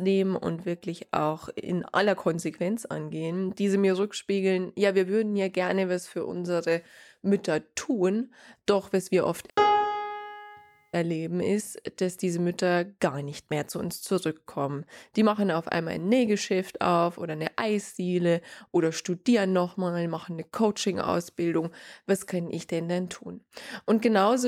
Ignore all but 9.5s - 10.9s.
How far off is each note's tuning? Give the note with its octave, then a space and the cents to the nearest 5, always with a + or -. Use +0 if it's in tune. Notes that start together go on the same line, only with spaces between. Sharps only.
G#4 +0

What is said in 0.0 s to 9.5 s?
nehmen und wirklich auch in aller Konsequenz angehen, diese mir rückspiegeln, ja, wir würden ja gerne was für unsere Mütter tun, doch was wir oft